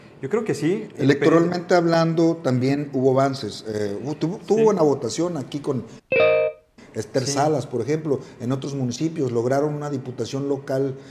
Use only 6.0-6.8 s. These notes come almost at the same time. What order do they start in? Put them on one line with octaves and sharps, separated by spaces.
C5 A#4 D#5